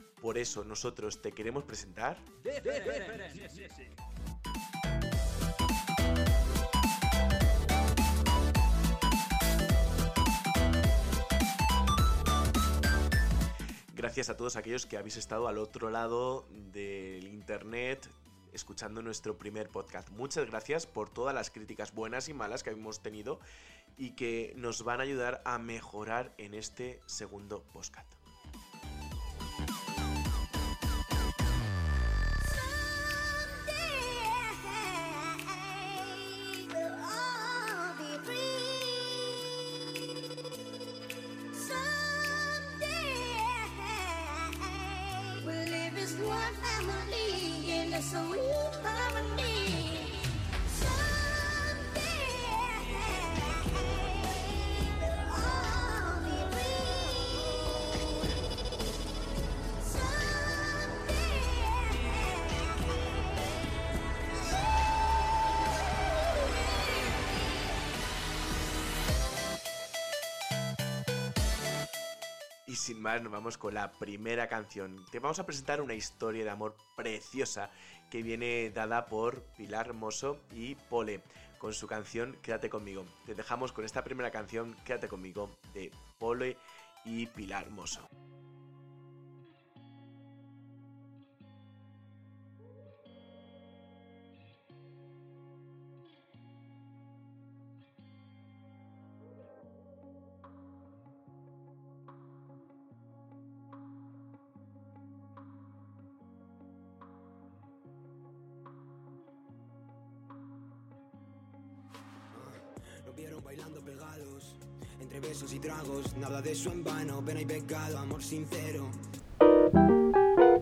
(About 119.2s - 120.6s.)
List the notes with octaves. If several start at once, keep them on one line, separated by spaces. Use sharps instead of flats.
D#4 F4 A#4 B4 D5 D#5
E2 G3 E4 G5
A#3 G4
G4 G#5
F4 G#4 A#4 B4 F5 F#5